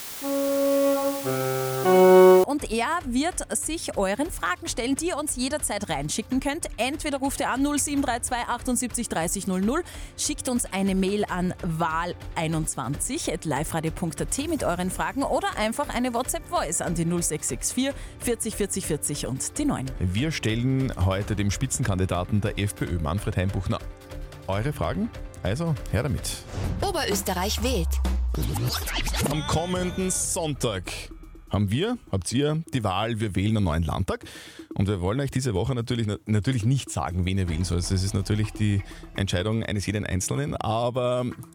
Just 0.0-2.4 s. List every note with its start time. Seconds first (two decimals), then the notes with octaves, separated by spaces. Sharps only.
0.23 C#4
1.25 C3
1.85 F#3 F#4